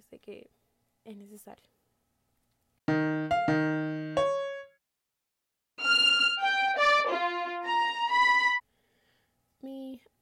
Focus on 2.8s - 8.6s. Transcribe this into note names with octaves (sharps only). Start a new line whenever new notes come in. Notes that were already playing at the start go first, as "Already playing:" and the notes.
D#3
F5
D#3
C#5
F6
G5
D5
F4
A#5
B5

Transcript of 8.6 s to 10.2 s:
Mis